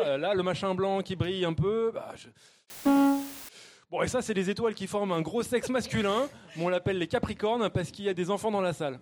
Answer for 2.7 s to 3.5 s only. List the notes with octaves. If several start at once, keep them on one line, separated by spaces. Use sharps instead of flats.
C#4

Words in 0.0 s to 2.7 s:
Euh, là, le machin blanc qui brille un peu. Bah, je-